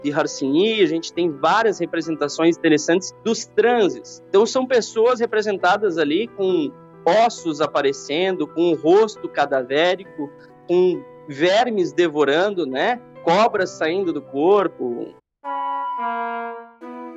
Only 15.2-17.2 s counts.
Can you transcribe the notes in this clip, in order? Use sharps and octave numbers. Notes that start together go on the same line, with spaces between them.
C#4 B5
A#3
B3 E4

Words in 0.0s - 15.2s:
de Harcini, a gente tem várias representações interessantes dos transes. Então são pessoas representadas ali com ossos aparecendo, com o rosto cadavérico, com vermes devorando, né? Cobras saindo do corpo.